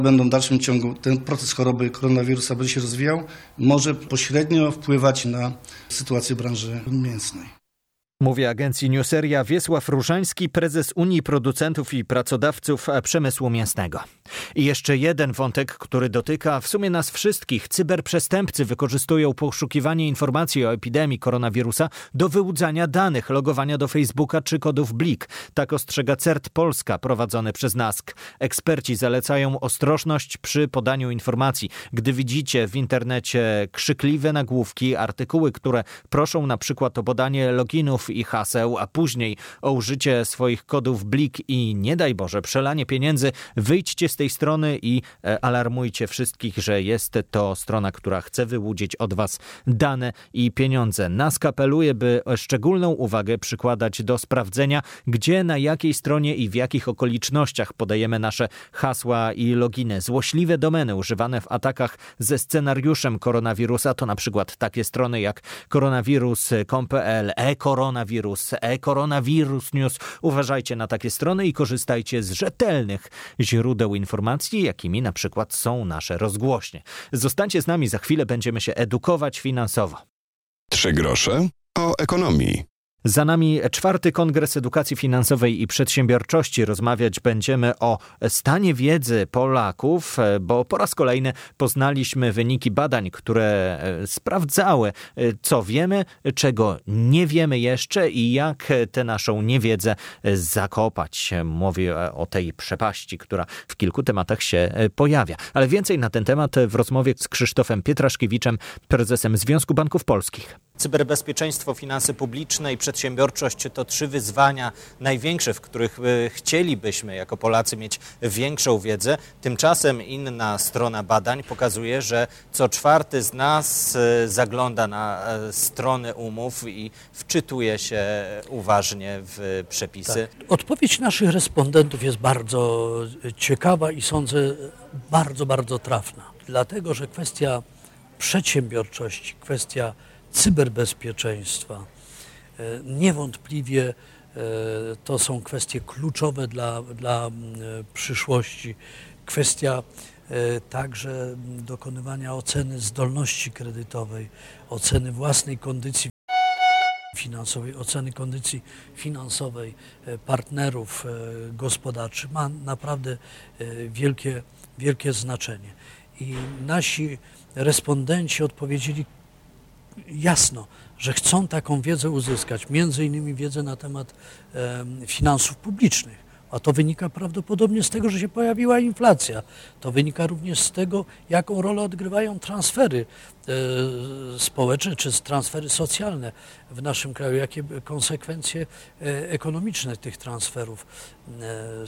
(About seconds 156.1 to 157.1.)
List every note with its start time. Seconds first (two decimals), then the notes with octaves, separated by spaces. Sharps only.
156.30 F#5
156.60 F#5